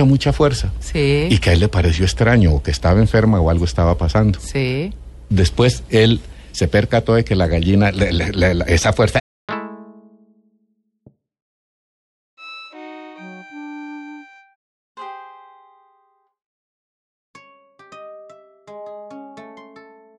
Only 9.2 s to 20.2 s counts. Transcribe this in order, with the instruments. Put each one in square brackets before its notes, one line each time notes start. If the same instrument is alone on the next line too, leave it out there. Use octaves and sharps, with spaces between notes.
[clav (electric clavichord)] G#3 A3 E4
[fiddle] E6
D#4 F#4
[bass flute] F#3 [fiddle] G5
[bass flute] D4
[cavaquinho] G4 G#4 C5
[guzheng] C#5
G4
D#5
E5
G#3
G#4
C#4
A3
C6
A4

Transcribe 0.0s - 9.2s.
mucha fuerza. Sí. Y que a él le pareció extraño, o que estaba enferma o algo estaba pasando. Sí. Después él se percató de que la gallina, le- le- le- la- esa fuerza